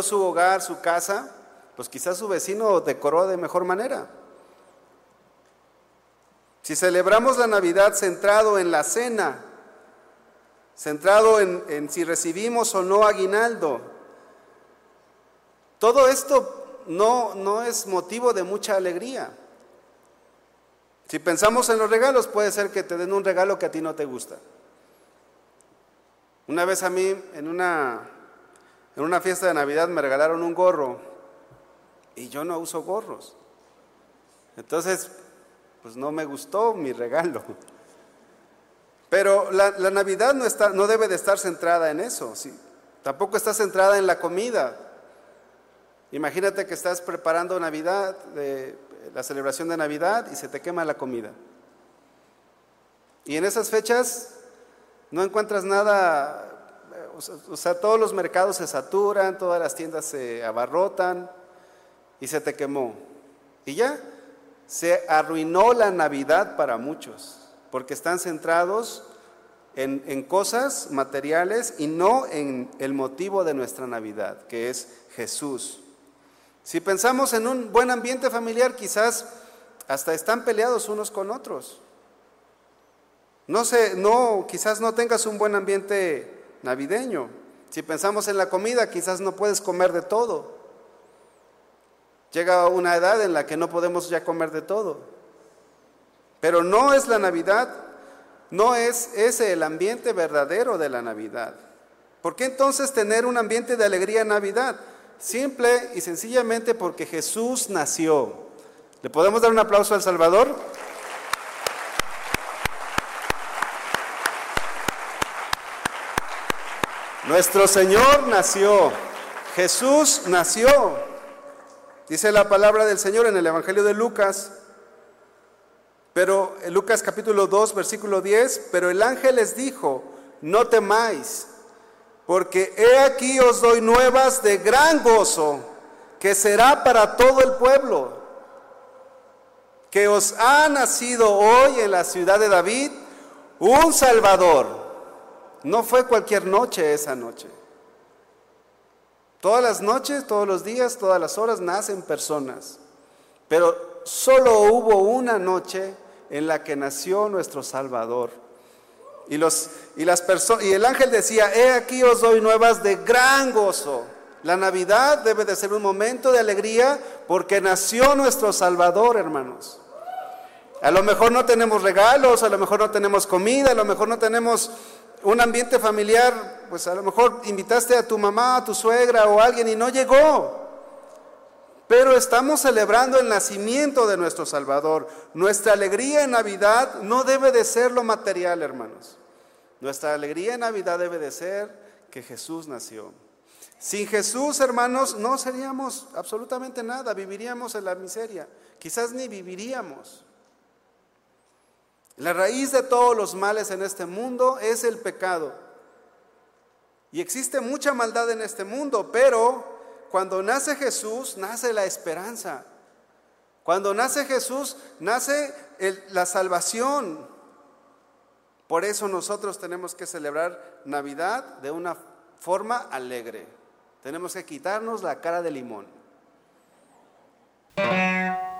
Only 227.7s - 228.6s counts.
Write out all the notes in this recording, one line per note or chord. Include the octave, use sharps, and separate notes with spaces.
G3
A#2
F#3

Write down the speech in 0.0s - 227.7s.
su hogar, su casa, pues quizás su vecino decoró de mejor manera. Si celebramos la Navidad centrado en la cena, centrado en, si recibimos o no aguinaldo, todo esto no, no es motivo de mucha alegría. Si pensamos en los regalos, puede ser que te den un regalo que a ti no te gusta. Una vez a mí, en una, en una fiesta de Navidad, me regalaron un gorro y yo no uso gorros. Entonces, pues no me gustó mi regalo. Pero la, Navidad no, está, no debe de estar centrada en eso, ¿sí? tampoco está centrada en la comida. Imagínate que estás preparando Navidad, la celebración de Navidad y se te quema la comida. Y en esas fechas no encuentras nada, o sea, todos los mercados se saturan, todas las tiendas se abarrotan, y se te quemó. Y ya, se arruinó la Navidad para muchos, porque están centrados en, en, cosas materiales y no en el motivo de nuestra Navidad, que es Jesús. Si pensamos en un buen ambiente familiar, quizás hasta están peleados unos con otros. No sé, no, quizás no tengas un buen ambiente navideño. Si pensamos en la comida, quizás no puedes comer de todo. Llega una edad en la que no podemos ya comer de todo. Pero no es la Navidad, no es ese el ambiente verdadero de la Navidad. ¿Por qué entonces tener un ambiente de alegría en Navidad? Simple y sencillamente porque Jesús nació. ¿Le podemos dar un aplauso al Salvador? Nuestro Señor nació, Jesús nació. Dice la palabra del Señor en el Evangelio de Lucas, pero en Lucas capítulo 2, versículo 10, pero el ángel les dijo, no temáis, porque he aquí os doy nuevas de gran gozo, que será para todo el pueblo, que os ha nacido hoy en la ciudad de David un Salvador. No fue cualquier noche esa noche. Todas las noches, todos los días, todas las horas nacen personas. Pero solo hubo una noche en la que nació nuestro Salvador. Y, los, y, las y el ángel decía, he aquí os doy nuevas de gran gozo. La Navidad debe de ser un momento de alegría porque nació nuestro Salvador, hermanos. A lo mejor no tenemos regalos, a lo mejor no tenemos comida, a lo mejor no tenemos un ambiente familiar, pues a lo mejor invitaste a tu mamá, a tu suegra o a alguien y no llegó. Pero estamos celebrando el nacimiento de nuestro Salvador. Nuestra alegría en Navidad no debe de ser lo material, hermanos. Nuestra alegría en Navidad debe de ser que Jesús nació. Sin Jesús, hermanos, no seríamos absolutamente nada, viviríamos en la miseria. Quizás ni viviríamos. La raíz de todos los males en este mundo es el pecado. Y existe mucha maldad en este mundo, pero cuando nace Jesús, nace la esperanza. Cuando nace Jesús, nace la salvación. Por eso nosotros tenemos que celebrar Navidad de una forma alegre. Tenemos que quitarnos la cara de limón.